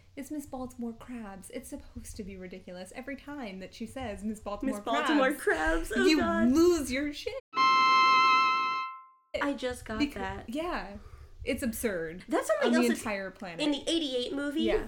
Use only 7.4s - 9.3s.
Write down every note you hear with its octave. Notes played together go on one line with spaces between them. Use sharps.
C6 E6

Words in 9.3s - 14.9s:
I just got Becau- that. Yeah, it's absurd. That's something on else the entire planet. In the 88 movie, Yeah.